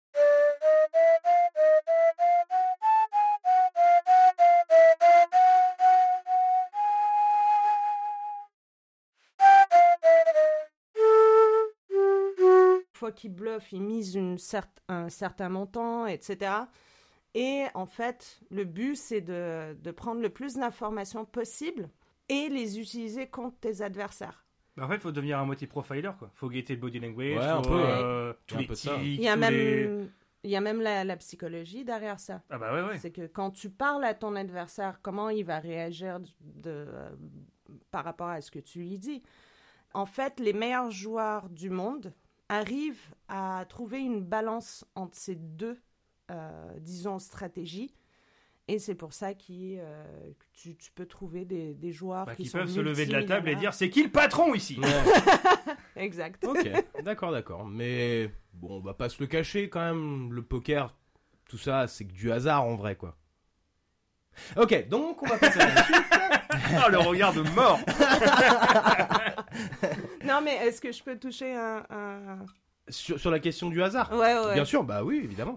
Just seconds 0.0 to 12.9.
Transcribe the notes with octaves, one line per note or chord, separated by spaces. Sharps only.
D5
D#5
E5
F5
D#5
E5
F5
F#5
A5
G#5
F#5
F5
F#5
F5
E5
F5
F#5
F#5
F#5
G#5
G5
F5
E5
E5
D#5
A4
G4
F#4